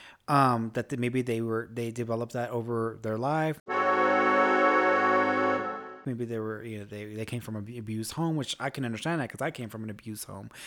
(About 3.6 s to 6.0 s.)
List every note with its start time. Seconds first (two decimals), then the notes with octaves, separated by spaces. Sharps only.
3.69 G#2 C4 F#4 A4 C#5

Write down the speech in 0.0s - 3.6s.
um, that maybe they were they developed that over their life.